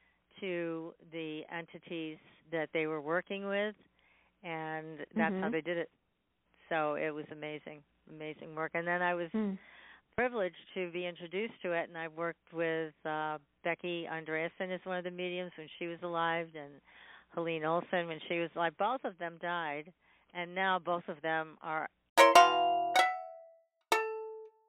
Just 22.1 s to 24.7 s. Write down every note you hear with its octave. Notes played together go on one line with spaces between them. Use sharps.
E4 A#4 C#5 C6
B2 E3 F5 C6
E5 F#5
A4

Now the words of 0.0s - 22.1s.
to the entities that they were working with, and that's how Mhm. they did it. So it was amazing, amazing work. And then I was Hmm. privileged to be introduced to it, and I worked with uh, Becky Andreasson as one of the mediums when she was alive, and Helene Olsen when she was alive. Both of them died, and now both of them are